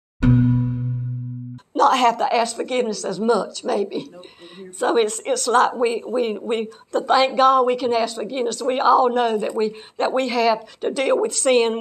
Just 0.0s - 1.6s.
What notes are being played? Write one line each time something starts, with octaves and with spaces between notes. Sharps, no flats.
B2 B3